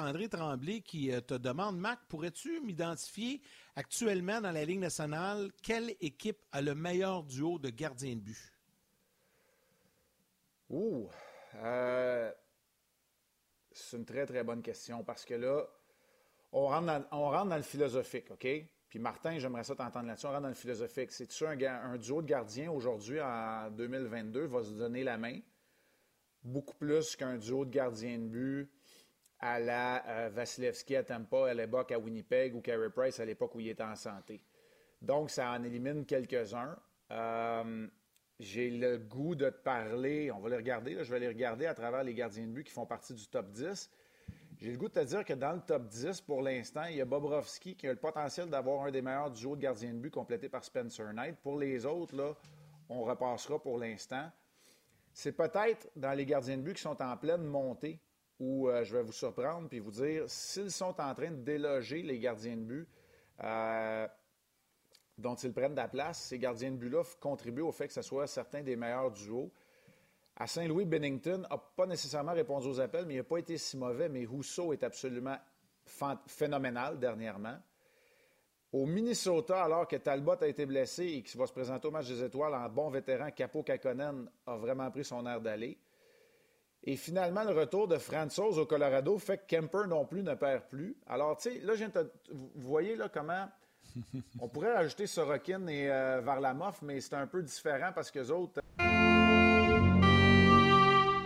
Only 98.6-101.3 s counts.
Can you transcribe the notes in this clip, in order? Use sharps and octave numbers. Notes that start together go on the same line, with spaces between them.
F2 A3 F4
F#1 A#3
G4